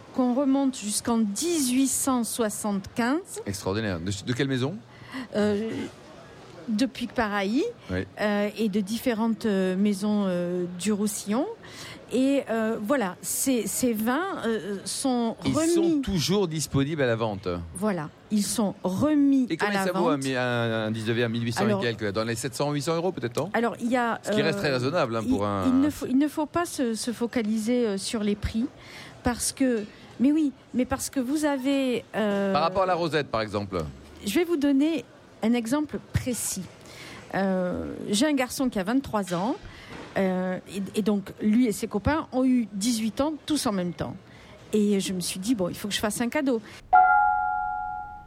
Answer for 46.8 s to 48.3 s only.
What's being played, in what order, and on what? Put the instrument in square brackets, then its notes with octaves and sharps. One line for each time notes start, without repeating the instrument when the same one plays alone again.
[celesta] F#5 G#5 F6